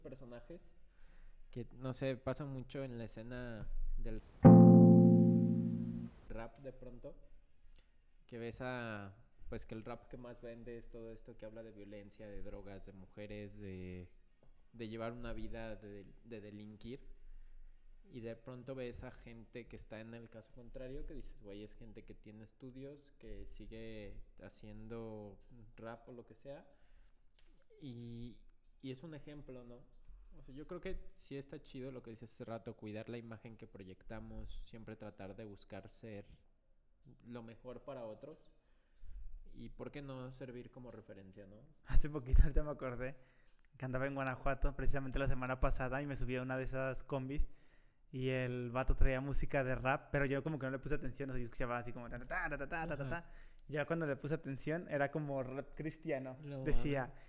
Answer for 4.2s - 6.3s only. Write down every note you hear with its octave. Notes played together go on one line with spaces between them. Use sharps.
A#2 F3 A3 C4